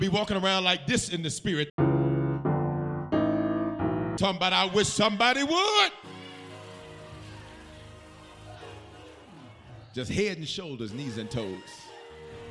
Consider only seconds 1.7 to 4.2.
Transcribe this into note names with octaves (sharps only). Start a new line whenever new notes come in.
C#2 C#3 E3
G1 F2 D3
A1 A2 E3 D#4
B1 A2 E3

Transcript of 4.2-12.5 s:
talking about, I wish somebody would. Just head and shoulders, knees and toes.